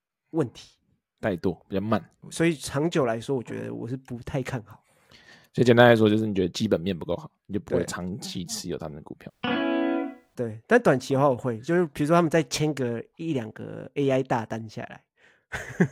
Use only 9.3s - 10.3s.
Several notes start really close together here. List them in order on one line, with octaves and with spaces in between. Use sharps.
B3 C#4 E4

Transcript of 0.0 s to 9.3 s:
问题。怠惰比较慢，所以长久来说，我觉得我是不太看好。所以简单来说，就是你觉得基本面不够好，你就不会长期持有他们的股票。